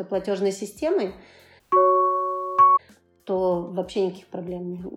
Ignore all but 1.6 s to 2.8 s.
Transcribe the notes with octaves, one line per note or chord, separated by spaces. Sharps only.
F#4 C#5 C#6
C#6